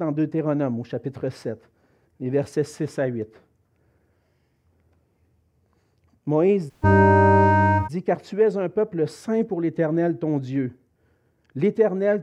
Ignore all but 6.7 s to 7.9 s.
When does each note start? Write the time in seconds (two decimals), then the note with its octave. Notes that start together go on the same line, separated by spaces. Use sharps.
6.84 G2 G3 D#4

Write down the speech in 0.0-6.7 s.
dans Deutéronome au chapitre 7, les versets 6 à 8. Moïse